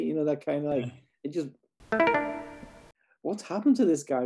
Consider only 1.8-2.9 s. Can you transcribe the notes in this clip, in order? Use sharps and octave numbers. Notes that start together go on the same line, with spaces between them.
A3
E4
A#4
D4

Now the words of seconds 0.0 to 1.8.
You know that kind of like it just